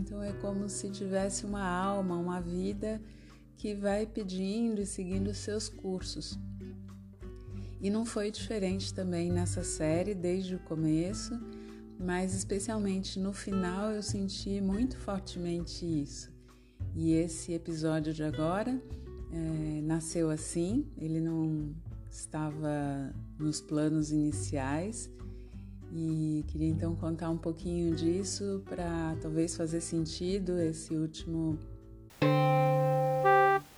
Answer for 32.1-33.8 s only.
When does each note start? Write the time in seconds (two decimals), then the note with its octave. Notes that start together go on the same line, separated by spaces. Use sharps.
32.22 D3 C4
33.24 G4